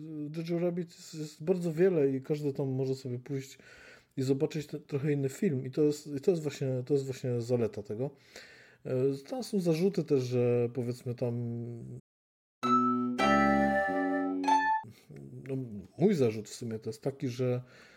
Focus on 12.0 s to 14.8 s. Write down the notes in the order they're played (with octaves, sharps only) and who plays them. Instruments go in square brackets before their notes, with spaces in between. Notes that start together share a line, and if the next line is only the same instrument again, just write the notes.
[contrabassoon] B2 [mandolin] E6
[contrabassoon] C#2 [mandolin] G4 E5 G5 [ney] D5
[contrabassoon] F#2
[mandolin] G#5 A5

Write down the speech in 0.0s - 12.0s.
Jojo Rabbit jest bardzo wiele i każdy tam może sobie pójść i zobaczyć te, trochę inny film. I to jest, i to jest, właśnie, to jest właśnie zaleta tego. E, tam są zarzuty też, że powiedzmy tam,